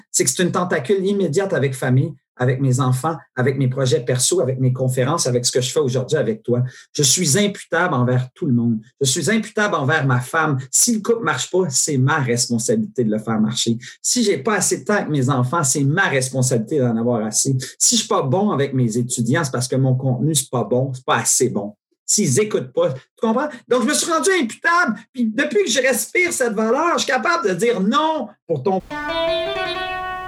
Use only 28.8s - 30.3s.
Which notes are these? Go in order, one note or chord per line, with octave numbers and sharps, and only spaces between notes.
D4
E4
F4
G4
F#4
F4
F#4